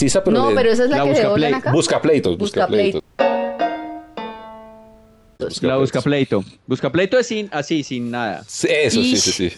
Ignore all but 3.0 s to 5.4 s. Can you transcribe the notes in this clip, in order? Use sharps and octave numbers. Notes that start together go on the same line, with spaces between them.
A#3 C#5 F#5 A5
D#4 F5
A3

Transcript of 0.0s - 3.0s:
Sisa, pero No, de- pero esa es la, la que busca play- acá. Busca pleitos, busca Busca pleitos.